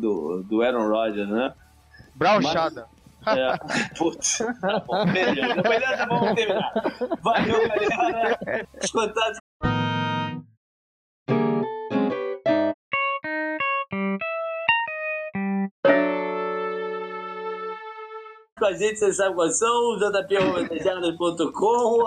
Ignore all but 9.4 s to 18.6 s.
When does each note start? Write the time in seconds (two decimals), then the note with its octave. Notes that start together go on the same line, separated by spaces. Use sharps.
9.63 A2 D#3 F3 B3 D#4 A#4 D#5
11.28 D3 E3 G3 A#3 G#4 A#4
11.62 A4
11.90 F#3 G#3 A3 C4 C#4 G#4
12.10 G4 B4 C#5
12.46 G#2 D#4 D5 E5
12.93 C#5
13.24 D#4
13.60 C#5
13.92 G3
14.21 E5
14.69 A#5
14.88 D#5
15.35 G3
15.85 F#3 D4 A4 C#5 E5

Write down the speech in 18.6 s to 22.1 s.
com a gente, vocês sabem quais são: jp.dejadas.com,